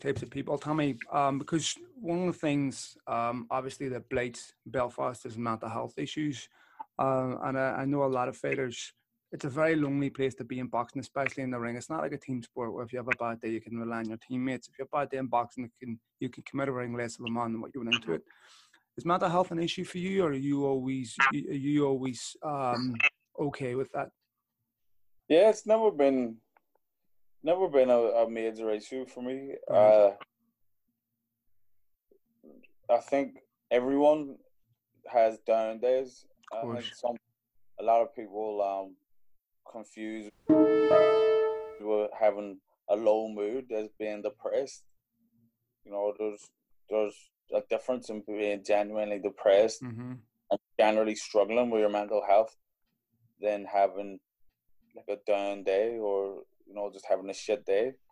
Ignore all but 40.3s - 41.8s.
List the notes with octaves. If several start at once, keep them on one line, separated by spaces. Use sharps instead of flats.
D#4 A4
D#5 E5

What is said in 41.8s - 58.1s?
with having a low mood as being depressed. You know, there's there's a difference in being genuinely depressed Mm-hmm. and generally struggling with your mental health than having like a down day or you know just having a shit day.